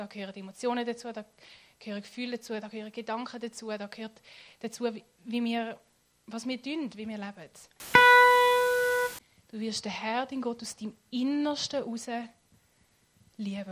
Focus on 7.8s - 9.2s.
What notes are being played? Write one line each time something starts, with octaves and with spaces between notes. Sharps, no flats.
B4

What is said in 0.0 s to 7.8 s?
Da gehören Emotionen dazu, da gehören Gefühle dazu, da gehören Gedanken dazu, da gehört dazu, wie wir, was wir tun, wie wir leben.